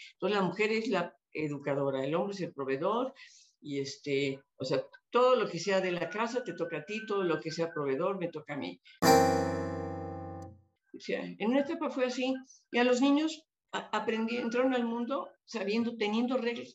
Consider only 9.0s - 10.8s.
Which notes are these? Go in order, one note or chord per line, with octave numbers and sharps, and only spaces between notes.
F#2 E3 C4 A#4 G5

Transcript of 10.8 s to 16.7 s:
O sea, en una etapa fue así, y a los niños aprendí, entraron al mundo sabiendo, teniendo reglas.